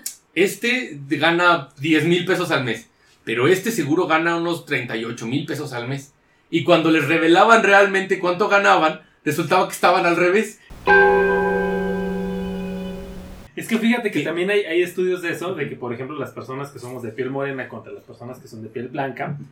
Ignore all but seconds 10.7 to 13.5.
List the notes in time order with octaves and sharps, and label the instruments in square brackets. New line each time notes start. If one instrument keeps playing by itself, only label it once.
[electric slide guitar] F#3 B4 [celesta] G4 G#5 G6